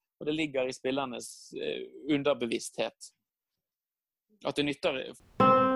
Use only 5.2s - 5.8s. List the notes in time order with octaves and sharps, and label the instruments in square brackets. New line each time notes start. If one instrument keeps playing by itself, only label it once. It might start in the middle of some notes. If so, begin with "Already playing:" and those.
[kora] C4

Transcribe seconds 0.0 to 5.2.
Og det ligger i spillernes uh, underbevissthet. At det nytter